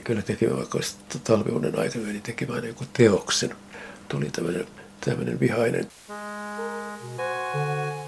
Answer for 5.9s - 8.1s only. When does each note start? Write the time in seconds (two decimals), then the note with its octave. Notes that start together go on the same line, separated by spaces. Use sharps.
6.09 G#3
6.58 A#4
7.02 B2
7.18 F#4 C5 G#5
7.54 D3